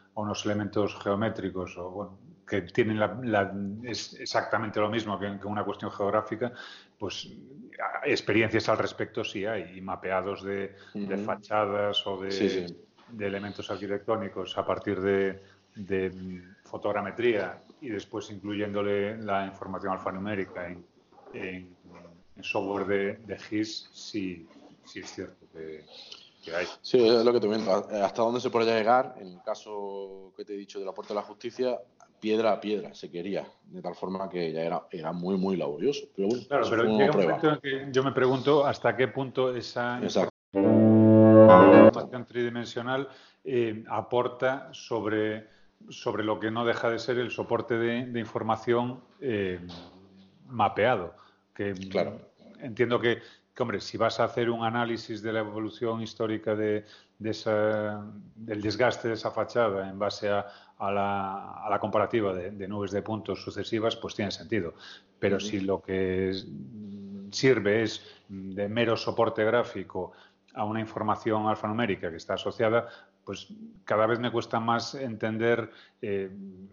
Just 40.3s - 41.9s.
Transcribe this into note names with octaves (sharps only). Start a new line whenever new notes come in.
G2
A2
F#2
G2
A2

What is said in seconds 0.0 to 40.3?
a unos elementos geométricos o bueno, que tienen la- la- es exactamente lo mismo que, que una cuestión geográfica, pues experiencias al respecto sí hay, y mapeados de, fachadas o de, Sí, sí. de elementos arquitectónicos a partir de, de fotogrametría y después incluyéndole la información alfanumérica en, en- en software de GIS, sí, sí es cierto que, que hay. Sí, es lo que te comento. Hasta dónde se podría llegar, en el caso que te he dicho de la Puerta de la Justicia, piedra a piedra se quería, de tal forma que ya era, era muy, muy laborioso. Pero bueno, Claro, pero fue una llega un prueba. momento en que yo me pregunto hasta qué punto esa Exacto.